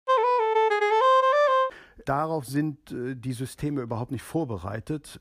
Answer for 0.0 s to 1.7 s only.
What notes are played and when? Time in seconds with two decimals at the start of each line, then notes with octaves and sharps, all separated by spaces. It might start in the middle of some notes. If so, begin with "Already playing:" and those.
0.08 C5
0.17 A4
0.23 B4
0.39 A4
0.55 A4
0.70 G#4
0.81 G#4
0.91 A4
1.01 C5
1.22 C5
1.32 D5
1.48 C5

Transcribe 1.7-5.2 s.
Darauf sind äh, die Systeme überhaupt nicht vorbereitet.